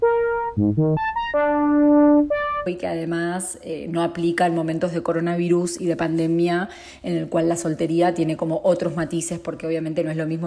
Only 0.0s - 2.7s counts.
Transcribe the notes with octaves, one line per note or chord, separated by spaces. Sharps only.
A#4
G#2
D#3
A5
A#5
D4
D5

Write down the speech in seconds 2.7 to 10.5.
y que además eh, no aplica en momentos de coronavirus y de pandemia en el cual la soltería tiene como otros matices porque obviamente no es lo mismo